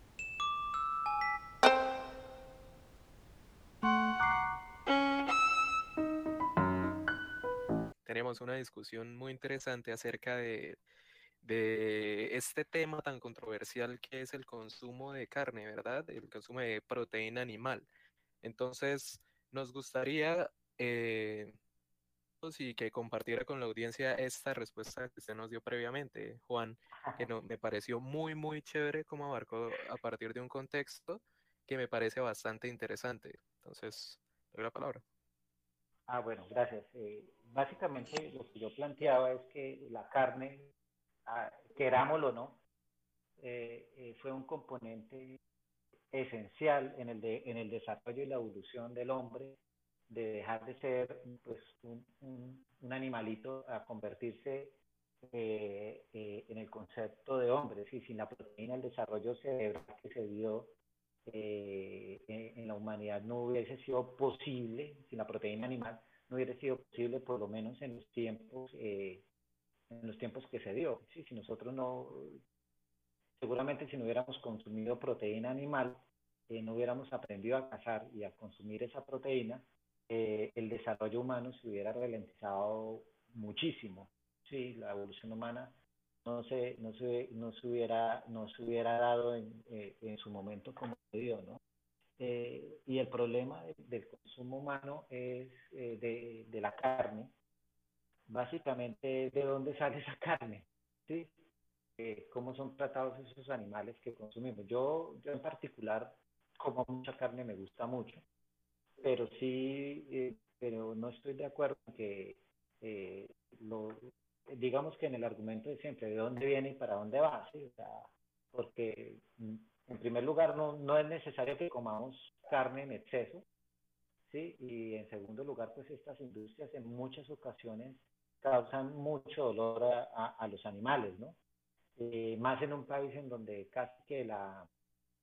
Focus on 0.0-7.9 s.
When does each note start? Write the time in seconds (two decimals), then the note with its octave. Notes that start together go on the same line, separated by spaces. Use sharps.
0.19 E7
0.40 D6
0.74 E6
1.06 G#5
1.21 B6
1.63 C4 B4 C5
3.83 A3 F#5 C6 C#6
4.20 C2 A#5 C#6 D6 F#6 C7
4.87 C#4
5.29 E6
5.97 D#4
6.26 D#4
6.40 B5
6.57 F#2
6.83 D#4
7.08 F#6
7.44 B4
7.69 A1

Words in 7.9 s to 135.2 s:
tenemos una discusión muy interesante acerca de de este tema tan controversial que es el consumo de carne, ¿verdad? El consumo de proteína animal. Entonces, nos gustaría eh, y que compartiera con la audiencia esta respuesta que usted nos dio previamente, Juan, que no, me pareció muy, muy chévere como abarcó a partir de un contexto que me parece bastante interesante. Entonces, doy la palabra. Ah, bueno, gracias. Eh, básicamente lo que yo planteaba es que la carne querámoslo o no, eh, eh, fue un componente esencial en el, de, en el desarrollo y la evolución del hombre, de dejar de ser pues, un, un, un animalito a convertirse eh, eh, en el concepto de hombre. Si sin la proteína el desarrollo cerebral que se dio eh, en, en, la humanidad no hubiese sido posible, sin la proteína animal no hubiera sido posible por lo menos en los tiempos eh, en los tiempos que se dio. Sí, si nosotros no, seguramente si no hubiéramos consumido proteína animal, eh, no hubiéramos aprendido a cazar y a consumir esa proteína, eh, el desarrollo humano se hubiera ralentizado muchísimo. Sí, la evolución humana no se, no se, no se, hubiera, no se hubiera dado en, eh, en su momento como se dio, ¿no? Y el problema de, del consumo humano es eh, de, de, la carne, básicamente de dónde sale esa carne, ¿sí? Eh, cómo son tratados esos animales que consumimos. Yo, yo en particular como mucha carne, me gusta mucho, pero sí, eh, pero no estoy de acuerdo en que eh, lo, digamos que en el argumento de siempre, de dónde viene y para dónde va, ¿sí? O sea, porque mm, en primer lugar no, no es necesario que comamos carne en exceso, ¿sí? Y en segundo lugar, pues estas industrias en muchas ocasiones causan mucho dolor a, los animales, ¿no? Eh, más en un país en donde casi que la,